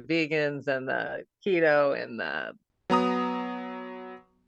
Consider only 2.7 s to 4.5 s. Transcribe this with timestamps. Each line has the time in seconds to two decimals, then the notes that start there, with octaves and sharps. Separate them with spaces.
2.90 F#3 B3 A#5 D#6